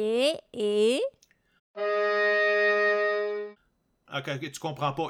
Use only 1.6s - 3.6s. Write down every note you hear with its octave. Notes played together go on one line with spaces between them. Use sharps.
G#3 D#5